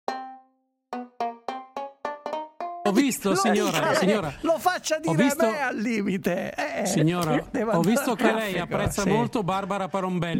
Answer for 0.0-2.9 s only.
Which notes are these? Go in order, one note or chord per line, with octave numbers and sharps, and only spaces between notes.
C4
B3
A#3
C4
C#4
D4
D4
D#4
F4